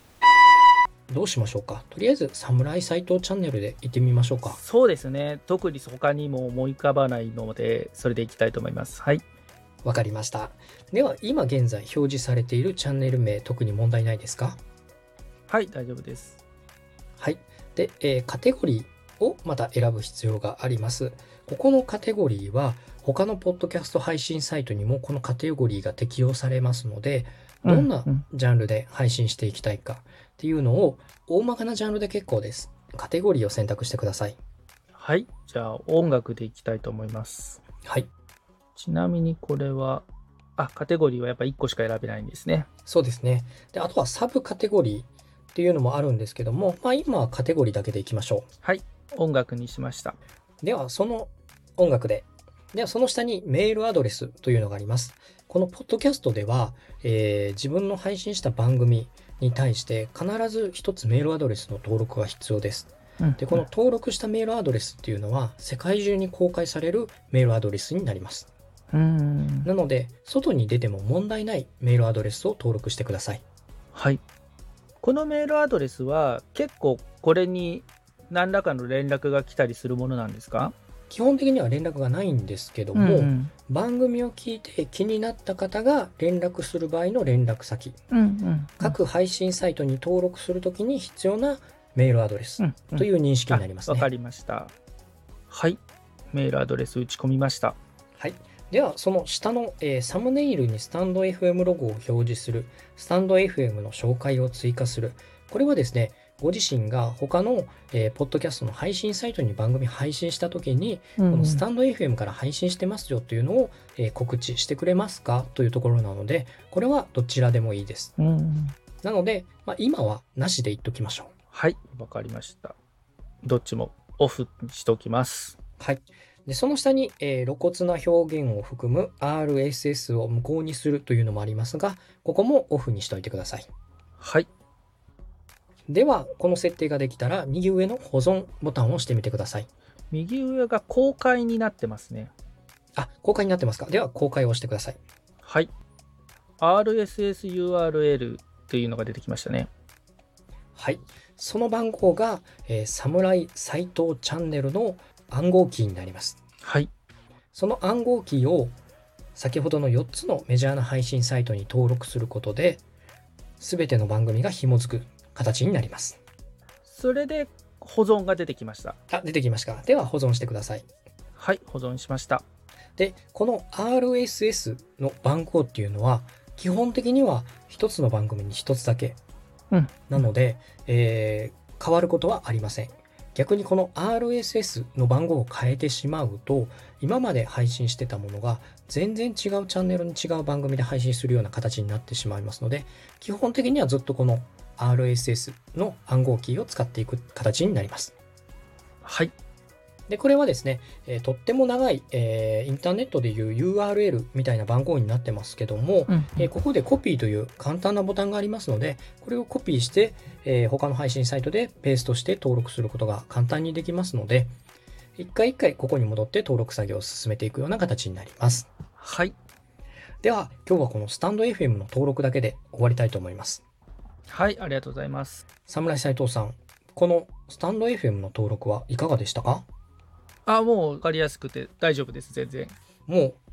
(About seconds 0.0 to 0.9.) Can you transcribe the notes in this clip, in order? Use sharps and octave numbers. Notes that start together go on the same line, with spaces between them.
B5